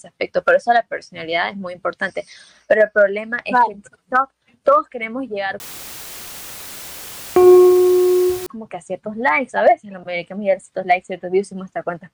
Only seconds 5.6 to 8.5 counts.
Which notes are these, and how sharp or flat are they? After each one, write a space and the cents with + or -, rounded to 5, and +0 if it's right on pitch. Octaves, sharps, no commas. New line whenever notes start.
F#4 -35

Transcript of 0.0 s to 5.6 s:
ese aspecto. Por eso la personalidad es muy importante. Pero el problema es que en TikTok todos queremos llegar